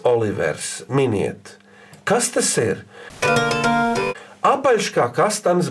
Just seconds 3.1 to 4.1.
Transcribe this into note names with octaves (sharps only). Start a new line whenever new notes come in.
D3 G3 B4
A#3
A#4
A4
A#3 A#4
D3 G3 A#3 B4